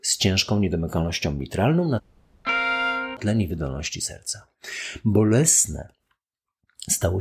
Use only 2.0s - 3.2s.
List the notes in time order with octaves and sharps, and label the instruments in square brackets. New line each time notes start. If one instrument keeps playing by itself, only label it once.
[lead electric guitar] C4 A#4 [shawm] F5